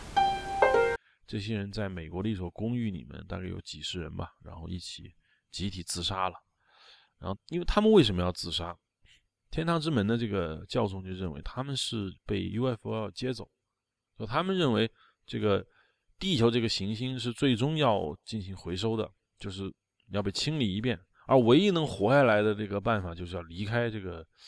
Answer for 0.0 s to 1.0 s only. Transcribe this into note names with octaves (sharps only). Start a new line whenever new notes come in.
G5
C5
A#4